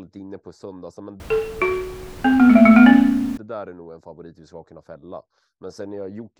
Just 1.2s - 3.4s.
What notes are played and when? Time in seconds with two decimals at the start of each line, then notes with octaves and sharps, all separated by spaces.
1.30 A4
1.62 F#4
2.24 C4
2.40 B3
2.49 A3
2.55 A#3
2.66 A3
2.76 B3
2.86 C#4